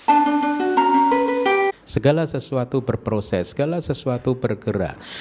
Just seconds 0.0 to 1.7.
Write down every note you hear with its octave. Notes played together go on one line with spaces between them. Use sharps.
D4 A5
D4
D4
F#4
C#4 A#5
C#4
B4
B4
G4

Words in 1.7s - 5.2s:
Segala sesuatu berproses, segala sesuatu bergerak.